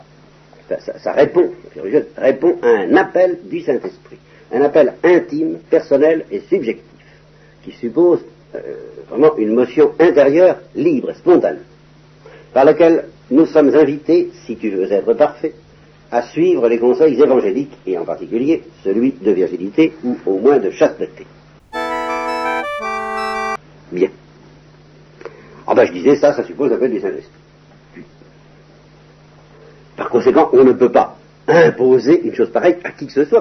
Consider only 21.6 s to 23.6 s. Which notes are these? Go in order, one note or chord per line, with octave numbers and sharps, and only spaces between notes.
B3 E4 A4 A5
B5
D6
E6
G5
D5
A3 G4 D6
E6
D6